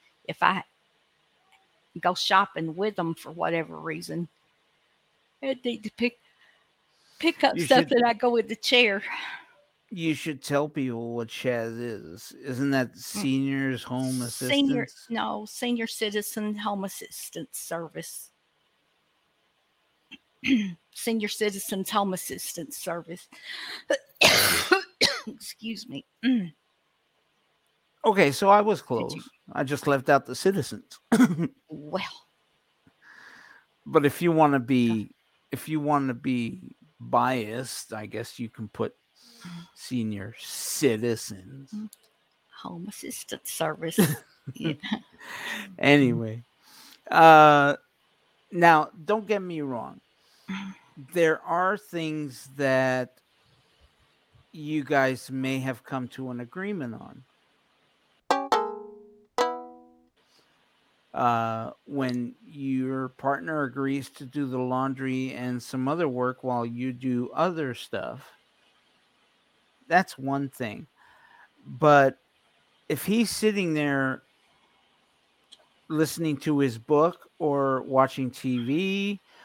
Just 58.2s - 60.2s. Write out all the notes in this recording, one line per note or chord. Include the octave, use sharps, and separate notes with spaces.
C#4 G4
G#3 A#3 A4
B3 E4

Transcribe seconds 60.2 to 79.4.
uh, when your partner agrees to do the laundry and some other work while you do other stuff, that's one thing. But if he's sitting there listening to his book or watching TV